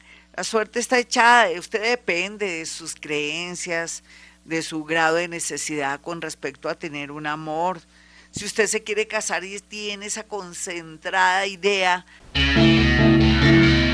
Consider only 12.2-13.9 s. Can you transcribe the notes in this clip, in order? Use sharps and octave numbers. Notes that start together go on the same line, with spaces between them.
C#2 C#3
C#3 E3 A3 E4
C#2 B2
C#3 A3 E4
C#2 A2
E2
F#2 C#3 A3 E4
F#2
C#2 B2